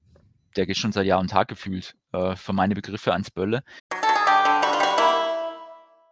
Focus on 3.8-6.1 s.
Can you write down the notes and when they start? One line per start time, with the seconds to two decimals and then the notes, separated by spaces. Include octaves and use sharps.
3.91 F#3
4.03 A4
4.09 F#3
4.15 G#4
4.27 D3 G4
4.45 D3
4.62 G3 F#4
4.73 F4
4.80 G3 F#4
4.98 A#3 E4